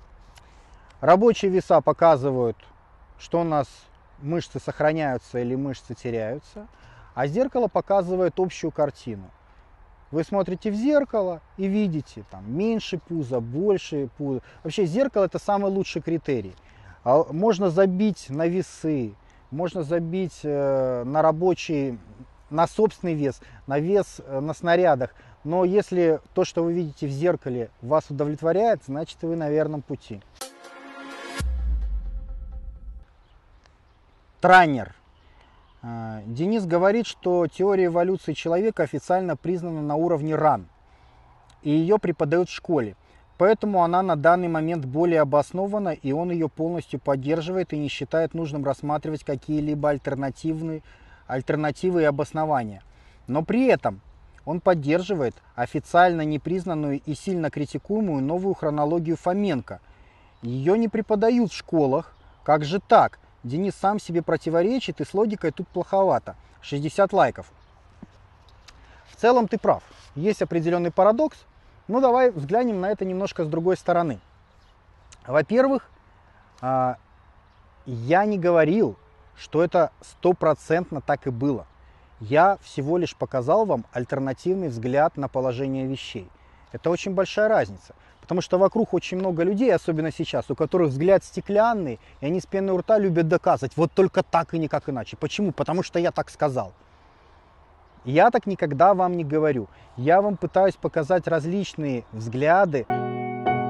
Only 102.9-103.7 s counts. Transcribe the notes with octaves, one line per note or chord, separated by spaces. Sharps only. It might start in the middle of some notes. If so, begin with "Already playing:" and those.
Already playing: B2 G#3 F#4 F#5
B2 G#3 F#4 F#5